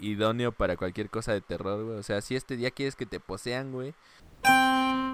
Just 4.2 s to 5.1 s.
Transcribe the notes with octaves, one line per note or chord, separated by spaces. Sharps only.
C4 G5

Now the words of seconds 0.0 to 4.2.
idóneo para cualquier cosa de terror, güey. O sea, si este día quieres que te posean, güey.